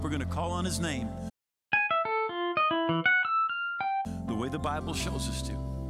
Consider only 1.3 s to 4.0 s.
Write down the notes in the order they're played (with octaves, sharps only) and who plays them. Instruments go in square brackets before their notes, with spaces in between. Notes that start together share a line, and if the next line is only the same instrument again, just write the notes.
[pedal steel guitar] G#5
E5
A4
F4
D#5
E4
E3
F#5
E6
F6
G5